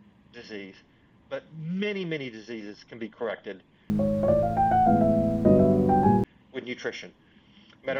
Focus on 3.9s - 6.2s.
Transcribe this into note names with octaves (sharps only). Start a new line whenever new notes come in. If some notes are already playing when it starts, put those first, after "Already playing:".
Already playing: G#2 D#3 G#3
C#5
C#5
A2 E3 A3 D5
F5
G5
F#5
A2 E3 G#3 B3 F5
E5
G2 D3 F#3 B3 D#5
E5
G5
A#2 G3 B3 G#5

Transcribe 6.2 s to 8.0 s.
with nutrition. Matter